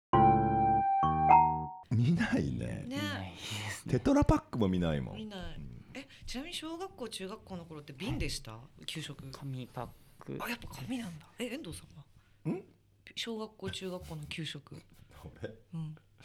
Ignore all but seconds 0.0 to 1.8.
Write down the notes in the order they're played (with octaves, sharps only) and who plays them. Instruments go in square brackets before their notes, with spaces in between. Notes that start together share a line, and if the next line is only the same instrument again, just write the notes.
[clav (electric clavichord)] C#2 A2 [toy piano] F4 C6 [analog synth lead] G5
[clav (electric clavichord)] D#2 [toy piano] C#6
[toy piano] F#5 A5 A#5